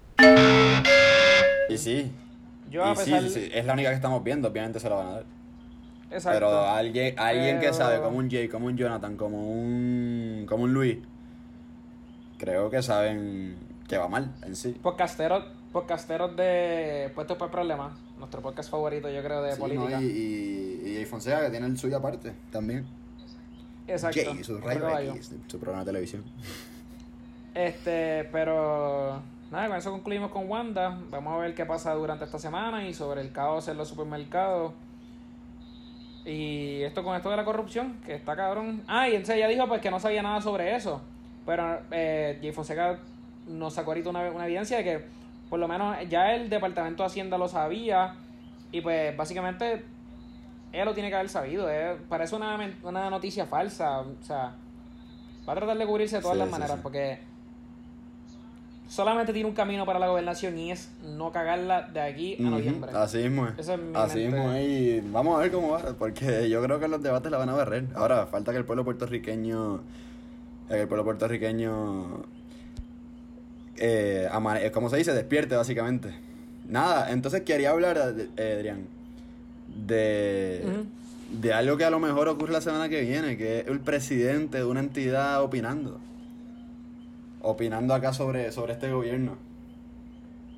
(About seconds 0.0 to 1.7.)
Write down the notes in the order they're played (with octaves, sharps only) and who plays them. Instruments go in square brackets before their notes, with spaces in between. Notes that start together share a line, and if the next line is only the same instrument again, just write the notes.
[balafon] C4 D#5 [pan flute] A4
[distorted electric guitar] C2
[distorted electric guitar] G3 F5 [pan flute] C#5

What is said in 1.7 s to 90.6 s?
Y sí. Yo a y sí, pesar sí, sí, es la única que estamos viendo, obviamente se la van a dar. Exacto. Pero alguien, alguien que sabe, como un Jay, como un Jonathan, como un, como un Luis, creo que saben que va mal en sí. Podcasteros, podcasteros de Puestos por Problemas, nuestro podcast favorito yo creo de Sí, política. ¿no? Y, y, Fonseca, que tiene el suyo aparte, también. Exacto. Jay, su su programa de televisión. Este, pero nada, con eso concluimos con Wanda. Vamos a ver qué pasa durante esta semana y sobre el caos en los supermercados. Y esto con esto de la corrupción, que está cabrón. Ah, y entonces ella dijo pues que no sabía nada sobre eso. Pero eh, Jay Fonseca nos sacó ahorita una, una evidencia de que por lo menos ya el Departamento de Hacienda lo sabía. Y pues básicamente ella lo tiene que haber sabido. eh. Parece una, una noticia falsa. O sea, va a tratar de cubrirse de todas Sí, las sí, maneras sí. porque solamente tiene un camino para la gobernación y es no cagarla de aquí a noviembre. Así mismo es. Esa es mi Así mente. mismo es. Y vamos a ver cómo va, porque yo creo que los debates la van a barrer. Ahora, falta que el pueblo puertorriqueño. Que el pueblo puertorriqueño. Eh, amane- eh, ¿Cómo se dice? Despierte, básicamente. Nada, entonces quería hablar, eh, Adrián, de. De algo que a lo mejor ocurre la semana que viene, que es el presidente de una entidad opinando. Opinando acá sobre, sobre este gobierno.